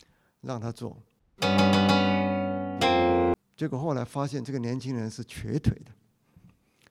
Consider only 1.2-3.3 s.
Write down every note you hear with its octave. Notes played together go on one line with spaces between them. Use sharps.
G2 B3 C#4
B3 C#4
B3 C#4
B3 C#4
F2 A#3 C4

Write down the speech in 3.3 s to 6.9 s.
结果后来发现这个年轻人是瘸腿的。